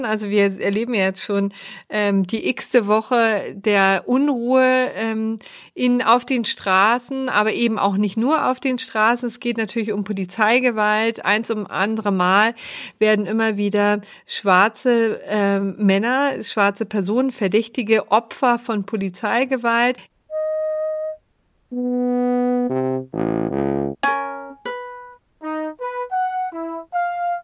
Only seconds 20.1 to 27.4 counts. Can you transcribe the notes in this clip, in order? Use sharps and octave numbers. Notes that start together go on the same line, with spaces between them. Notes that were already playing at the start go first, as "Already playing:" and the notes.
D#5
B3
C3
A1
C#2
C#4 A#4 G#5
B4
D#4
B4
F#5
E4
F5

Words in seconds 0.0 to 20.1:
Also wir erleben ja jetzt schon ähm, die x-te Woche der Unruhe ähm, in, auf den Straßen, aber eben auch nicht nur auf den Straßen. Es geht natürlich um Polizeigewalt. Eins um andere Mal werden immer wieder schwarze äh, Männer, schwarze Personen, verdächtige Opfer von Polizeigewalt.